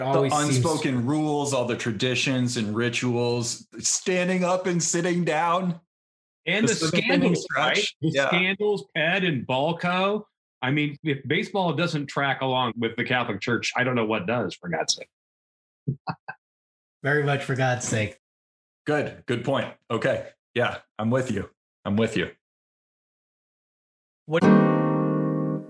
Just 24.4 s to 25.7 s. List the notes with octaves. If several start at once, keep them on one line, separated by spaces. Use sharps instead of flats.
D#3 G3 A3 A#3 C4 D4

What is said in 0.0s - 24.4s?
always seems- unspoken rules, all the traditions and rituals, standing up and sitting down. And the the scandals, winning right? The Yeah. scandals, Ped and Balco. I mean, if baseball doesn't track along with the Catholic Church, I don't know what does, for God's sake. very much for God's sake. Good. Good point. Okay. Yeah. I'm with you. I'm with you. What